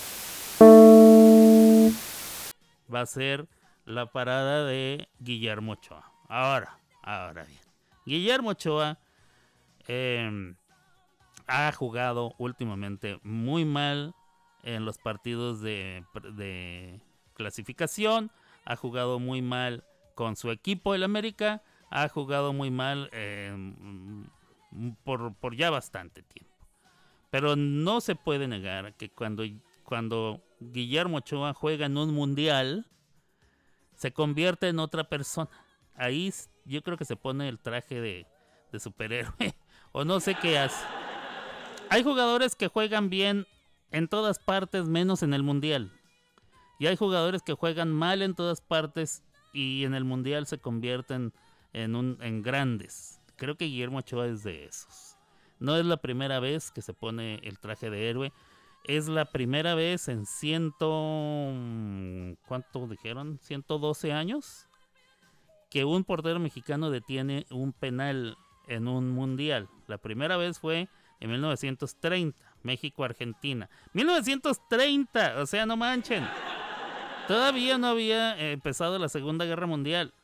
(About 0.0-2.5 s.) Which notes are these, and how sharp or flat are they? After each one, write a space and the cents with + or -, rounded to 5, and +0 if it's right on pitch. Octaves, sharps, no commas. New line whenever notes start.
A3 +15 D#4 -5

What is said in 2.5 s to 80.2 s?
va a ser la parada de Guillermo Ochoa. Ahora, ahora bien, Guillermo Ochoa em, ha jugado últimamente muy mal en los partidos de, clasificación, ha jugado muy mal con su equipo el América, ha jugado muy mal mm, por, ya bastante tiempo. Pero no se puede negar que cuando, Guillermo Ochoa juega en un mundial, se convierte en otra persona. Ahí yo creo que se pone el traje de superhéroe. o no sé qué hace. Hay jugadores que juegan bien en todas partes menos en el mundial. Y hay jugadores que juegan mal en todas partes y en el mundial se convierten en, un, en grandes. Creo que Guillermo Ochoa es de esos. No es la primera vez que se pone el traje de héroe. Es la primera vez en ciento... ¿Cuánto dijeron? 112 años. Que un portero mexicano detiene un penal en un mundial. La primera vez fue en 1930. México-Argentina. 1930. O sea, no manchen. Todavía no había empezado la Segunda Guerra Mundial.